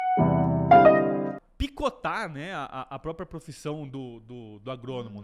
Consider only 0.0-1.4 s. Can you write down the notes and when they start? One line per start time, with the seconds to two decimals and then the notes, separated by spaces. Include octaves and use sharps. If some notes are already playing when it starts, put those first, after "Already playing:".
Already playing: F#5
0.17 E2 C3 E3 G3
0.71 D3 G3 C4 E4 G4 F5
0.85 D#5